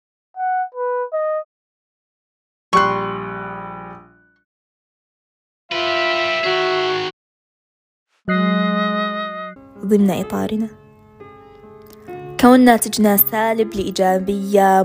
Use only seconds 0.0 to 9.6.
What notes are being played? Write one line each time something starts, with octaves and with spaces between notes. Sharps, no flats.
F#5
B4
D#5
A#1 G3 C6 C#6 F#6
F4 G4 B4 E5
D#3 F#4 G#4
F#3 G#3 D#5 F#6 C7